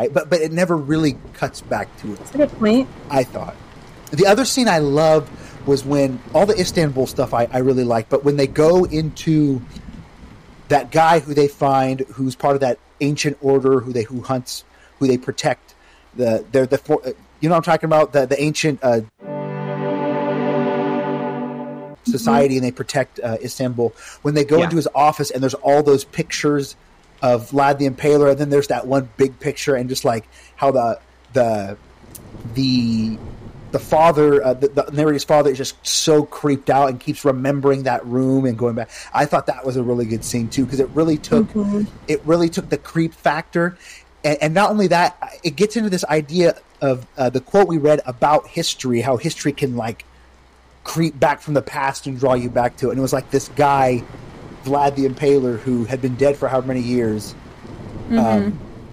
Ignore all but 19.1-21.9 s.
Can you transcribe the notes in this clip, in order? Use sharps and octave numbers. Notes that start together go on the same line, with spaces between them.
D3 G3 B3 D4